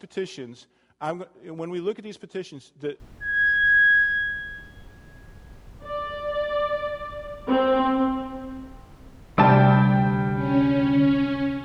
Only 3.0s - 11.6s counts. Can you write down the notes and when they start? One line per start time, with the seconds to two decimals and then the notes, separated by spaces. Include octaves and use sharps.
3.23 G#6
5.83 D5
7.48 C4
9.38 D2 C3 G3 D5 G5 A5
10.35 C#4